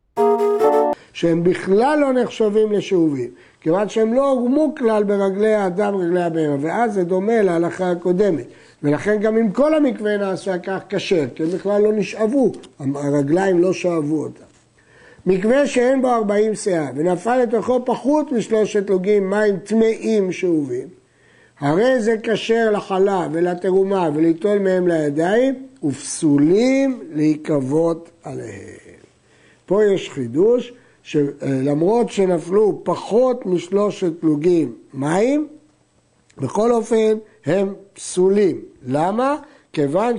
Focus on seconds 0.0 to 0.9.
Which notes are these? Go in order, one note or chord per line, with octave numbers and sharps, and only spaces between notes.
A#3 G#4
G#4
D4 F#4 A4
A4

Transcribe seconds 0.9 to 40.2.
שהם בכלל לא נחשבים לשאובים, כיוון שהם לא הורמו כלל ברגלי האדם וברגלי הבהמה, ואז זה דומה להלכה הקודמת. ולכן גם אם כל המקווה נעשה כך כשר, כי הם בכלל לא נשאבו, הרגליים לא שאבו אותם. מקווה שאין בו ארבעים שאה, ונפל לתוכו פחות משלושת לוגים מים טמאים שאובים, הרי זה כשר לחלה ולתרומה וליטול מהם לידיים, ופסולים להיקוות עליהם. פה יש חידוש, שלמרות שנפלו פחות משלושת לוגים מים, בכל אופן הם פסולים. למה? כיוון